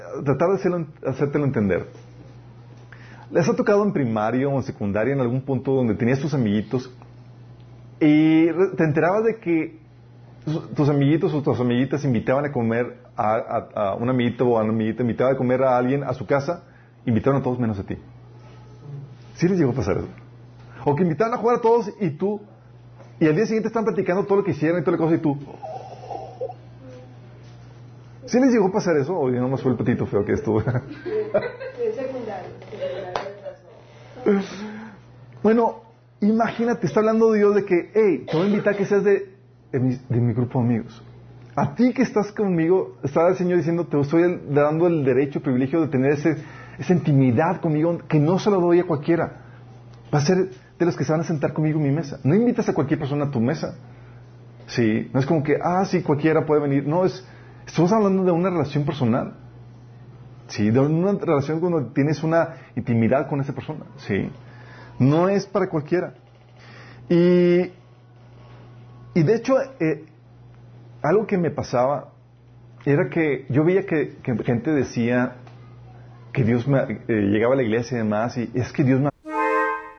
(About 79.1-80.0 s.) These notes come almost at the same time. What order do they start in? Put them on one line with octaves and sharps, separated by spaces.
D#4 A4 C5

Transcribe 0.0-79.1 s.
tratar de hacértelo entender. ¿Les ha tocado en primaria o en secundaria en algún punto donde tenías tus amiguitos y te enterabas de que tus amiguitos o tus amiguitas invitaban a comer a, un amiguito o a una amiguita, invitaban a comer a alguien a su casa, invitaron a todos menos a ti? ¿Sí les llegó a pasar eso? O que invitaban a jugar a todos y tú, y al día siguiente están platicando todo lo que hicieron y toda la cosa y tú. ¿Sí les llegó a pasar eso? O no más fue el petito feo que estuvo. bueno, imagínate, está hablando Dios de que, hey, te voy a invitar a que seas de, de, mi, grupo de amigos. A ti que estás conmigo, está el Señor diciendo, te estoy dando el derecho, el privilegio de tener ese, esa intimidad conmigo que no se lo doy a cualquiera. Va a ser de los que se van a sentar conmigo en mi mesa. No invitas a cualquier persona a tu mesa. Sí, no es como que, ah, sí, cualquiera puede venir. No, es, estamos hablando de una relación personal. Sí, de una relación cuando tienes una intimidad con esa persona. Sí, no es para cualquiera. Y, y de hecho, eh, algo que me pasaba era que yo veía que, gente decía que Dios me, eh, llegaba a la iglesia y demás, y es que Dios me